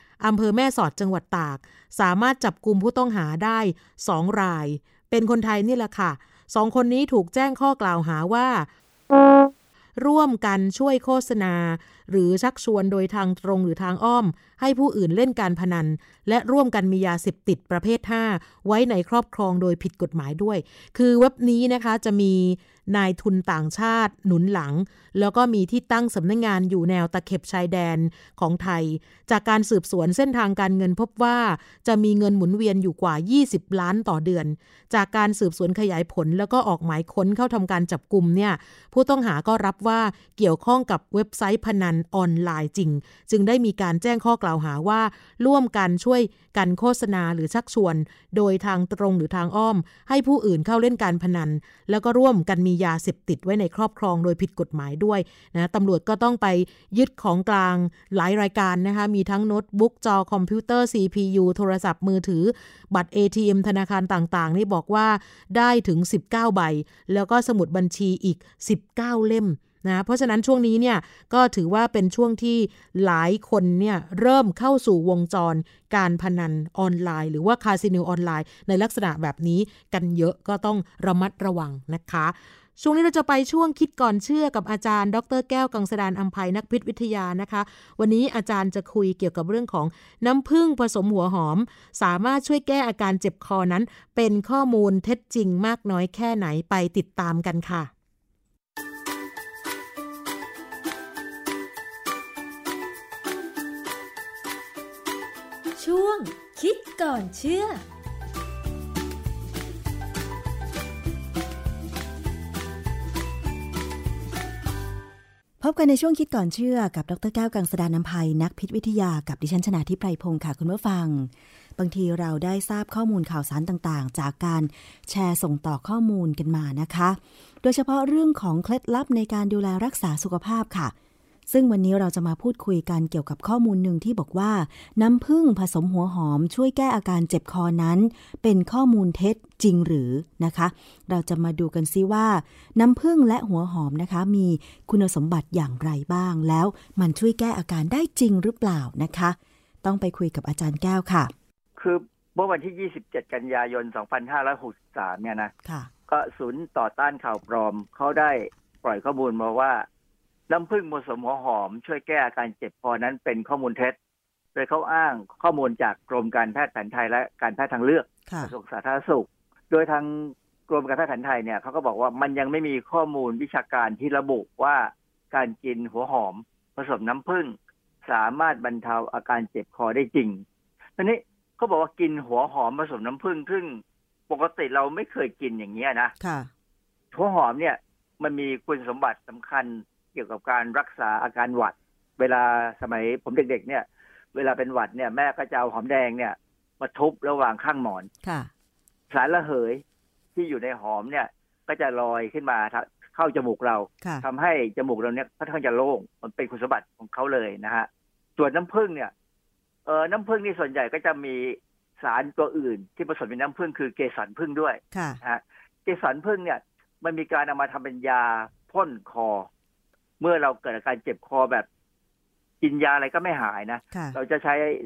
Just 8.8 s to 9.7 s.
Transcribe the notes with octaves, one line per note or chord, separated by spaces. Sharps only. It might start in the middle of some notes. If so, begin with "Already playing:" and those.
C#4